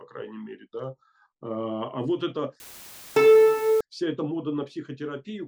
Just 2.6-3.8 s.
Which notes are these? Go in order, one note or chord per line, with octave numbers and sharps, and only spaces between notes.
A4